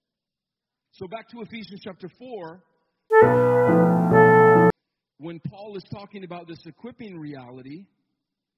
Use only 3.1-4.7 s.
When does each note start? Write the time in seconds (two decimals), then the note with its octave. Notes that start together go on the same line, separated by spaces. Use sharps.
3.11 A4
3.21 B1 B4
3.66 A2 F3
4.11 B1 A4
4.55 F3